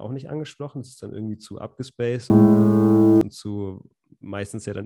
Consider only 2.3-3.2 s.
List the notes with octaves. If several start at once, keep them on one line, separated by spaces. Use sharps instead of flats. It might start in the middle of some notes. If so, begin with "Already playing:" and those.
Already playing: A2 G#3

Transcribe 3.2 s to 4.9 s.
und zu meistens ja dann